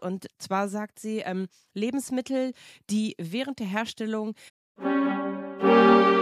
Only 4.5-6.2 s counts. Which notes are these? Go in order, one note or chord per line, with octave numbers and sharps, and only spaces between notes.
G3 C#4
G3 A#3 C#4 G4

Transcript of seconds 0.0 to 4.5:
Und zwar sagt sie, ähm, Lebensmittel, die während der Herstellung